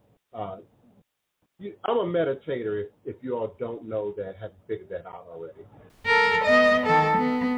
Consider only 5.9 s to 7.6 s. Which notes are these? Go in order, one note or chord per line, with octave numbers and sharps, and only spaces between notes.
A4 A#4
B3 D#5
D#3 A4
B3